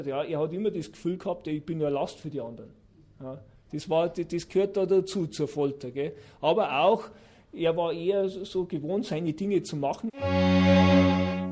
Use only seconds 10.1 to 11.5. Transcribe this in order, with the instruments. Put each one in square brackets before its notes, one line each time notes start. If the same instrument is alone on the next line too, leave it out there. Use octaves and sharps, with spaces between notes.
[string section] F#2 C#4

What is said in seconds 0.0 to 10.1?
hat, ja, er hat immer das Gefühl gehabt, ich bin nur Last für die anderen. Ja, das, war, das gehört da dazu, zur Folter. Gell? Aber auch, er war eher so gewohnt, seine Dinge zu machen